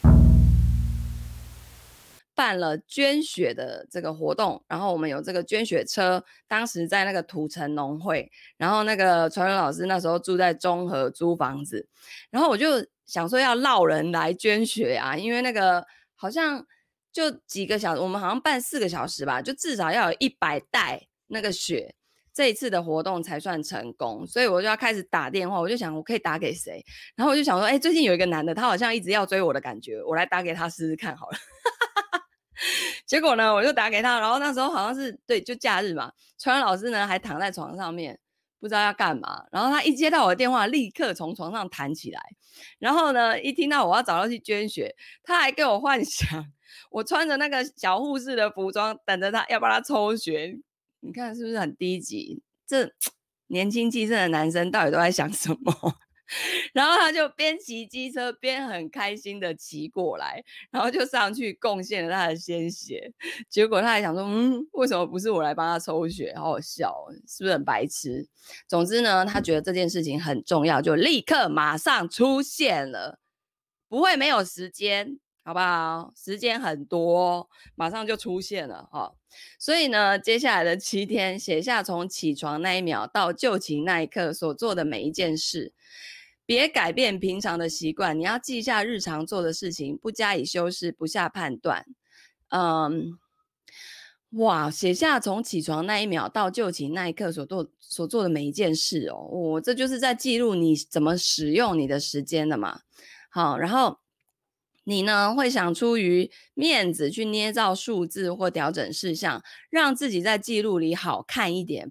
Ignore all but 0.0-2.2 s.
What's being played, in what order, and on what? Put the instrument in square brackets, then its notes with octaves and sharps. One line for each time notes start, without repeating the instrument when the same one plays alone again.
[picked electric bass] A#1 D#2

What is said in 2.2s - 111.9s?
办了捐血的这个活动。然后我们有这个捐血车，当时在那个土城农会。然后那个传人老师那时候住在中和租房子。然后我就想说要绕人来捐血啊，因为那个好像就几个小时，我们好像办四个小时吧，就至少要有一百袋那个血。这一次的活动才算成功，所以我就要开始打电话。我就想，我可以打给谁？然后我就想说，哎，最近有一个男的，他好像一直要追我的感觉，我来打给他试试看好了。结果呢，我就打给他，然后那时候好像是对，就假日嘛。传文老师呢还躺在床上面，不知道要干嘛。然后他一接到我的电话，立刻从床上弹起来。然后呢，一听到我要找他去捐血，他还给我幻想，我穿着那个小护士的服装，等着他要帮他抽血。你看是不是很低级？这年轻气盛的男生到底都在想什么？然后他就边骑机车边很开心的骑过来，然后就上去贡献了他的鲜血。结果他还想说：“嗯，为什么不是我来帮他抽血？好好笑，是不是很白痴？”总之呢，他觉得这件事情很重要，就立刻马上出现了，不会没有时间。好不好？时间很多，马上就出现了哈。所以呢，接下来的七天，写下从起床那一秒到就寝那一刻所做的每一件事，别改变平常的习惯。你要记下日常做的事情，不加以修饰，不下判断。嗯，哇，写下从起床那一秒到就寝那一刻所做所做的每一件事哦，我这就是在记录你怎么使用你的时间的嘛。好，然后。你呢，会想出于面子去捏造数字或调整事项，让自己在记录里好看一点。